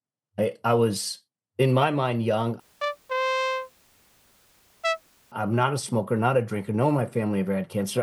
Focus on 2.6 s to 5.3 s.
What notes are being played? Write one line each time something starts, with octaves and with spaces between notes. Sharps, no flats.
D5
C5
E5